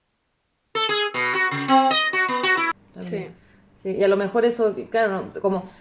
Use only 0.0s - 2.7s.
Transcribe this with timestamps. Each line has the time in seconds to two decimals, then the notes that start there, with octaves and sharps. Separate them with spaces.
0.75 A4
0.89 G#4
1.14 B2
1.35 F#4
1.51 C#3
1.68 C4
1.91 D#5
2.13 F#4
2.28 B3
2.43 F#4
2.57 E4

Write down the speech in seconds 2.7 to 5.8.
también. Sí. Sí, y a lo mejor eso, claro, como